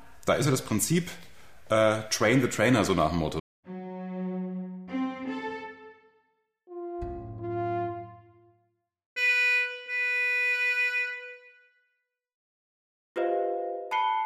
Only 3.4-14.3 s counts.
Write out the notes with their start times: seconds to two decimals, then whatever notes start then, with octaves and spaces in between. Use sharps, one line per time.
3.65 F#3
4.89 C4
5.30 A4
6.69 F4
7.01 F#2 A2
7.39 F4
9.17 B4
9.88 B4
13.16 F4 G4 B4 C5 D#5 F5
13.91 A5 B5 F#6 C7 C#7 G7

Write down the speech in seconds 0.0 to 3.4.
da ist ja das Prinzip, äh, Train the Trainer, so nach dem Motto.